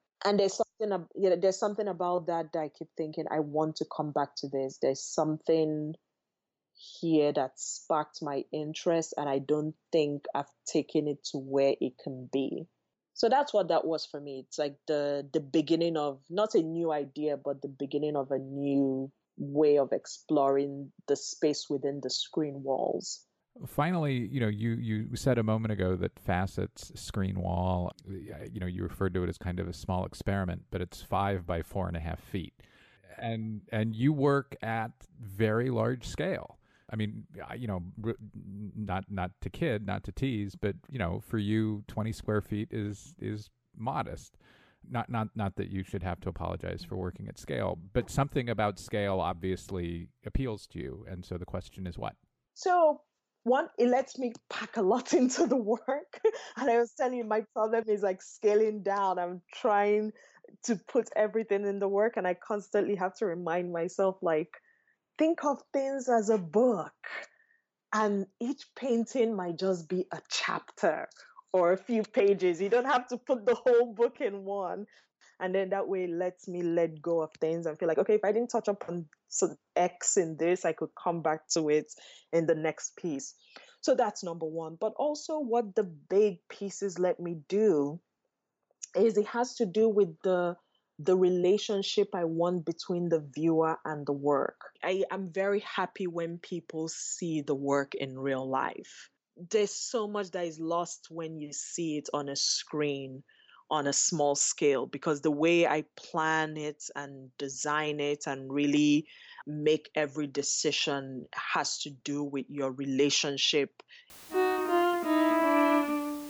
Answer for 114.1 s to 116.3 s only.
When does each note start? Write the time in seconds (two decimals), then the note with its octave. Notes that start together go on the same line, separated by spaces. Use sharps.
114.32 D#4 F#4
114.68 F4
115.05 D#4 E4
115.42 D4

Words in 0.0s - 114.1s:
And there's something you know there's something about that that i keep thinking i want to come back to this. There's something here that sparked my interest and i don't think i've taken it to where it can be so that's what that was for me. It's like the the beginning of not a new idea but the beginning of a new way of exploring the space within the screen walls. Finally, you know, you, you said a moment ago that Facets screen wall, you know, you referred to it as kind of a small experiment, but it's five by four and a half feet, and and you work at very large scale. I mean, you know, not not to kid, not to tease, but you know, for you, twenty square feet is is modest. Not not not that you should have to apologize for working at scale, but something about scale obviously appeals to you, and so the question is what. So one, it lets me pack a lot into the work. and I was telling you, my problem is like scaling down. I'm trying to put everything in the work, and I constantly have to remind myself, like, think of things as a book. And each painting might just be a chapter or a few pages. You don't have to put the whole book in one and then that way lets me let go of things and feel like okay if i didn't touch up on some x in this i could come back to it in the next piece so that's number one but also what the big pieces let me do is it has to do with the the relationship I want between the viewer and the work. I am very happy when people see the work in real life. There's so much that is lost when you see it on a screen on a small scale because the way I plan it and design it and really make every decision has to do with your relationship